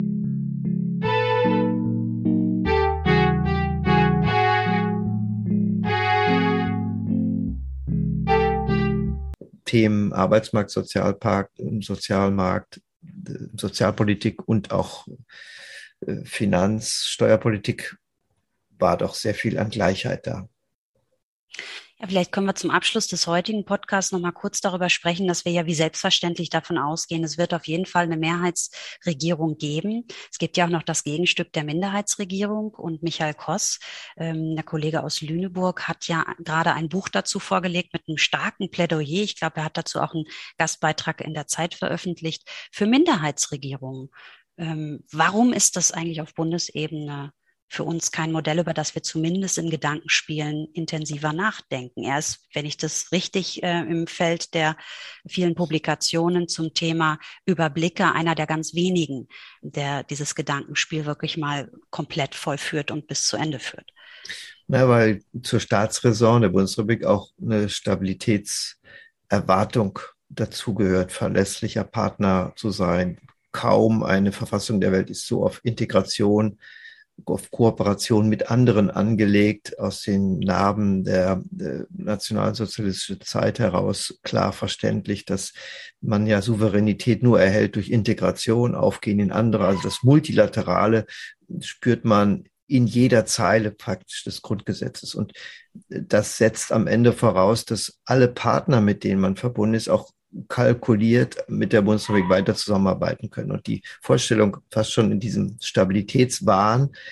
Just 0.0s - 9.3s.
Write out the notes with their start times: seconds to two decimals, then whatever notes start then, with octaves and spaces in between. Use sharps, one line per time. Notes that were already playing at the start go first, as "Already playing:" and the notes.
Already playing: C#3 F3 G#3
0.24 C#3
0.65 F3 G#3
1.04 A#2 A4 B4
1.44 F#3 A#3 D#4
1.85 A#2
2.25 F#3 A#3 D#4
2.65 D#2 G4 A4
3.06 C#3 E3 G3 F#4 G#4
3.45 D#2 G4
3.86 C#3 E3 G3 F#4 G#4
4.25 A2 F#4 G#4
4.66 F3 G#3
5.06 A2
5.46 F3 G#3
5.87 G#2 F#4 G#4
6.27 F3 A3 C4
6.67 G#2
7.07 F3 A3 C4
7.48 C2
7.88 C3 E3 G#3
8.28 C2 G4 A4
8.68 C3 E3 G#3 G4
9.08 C#2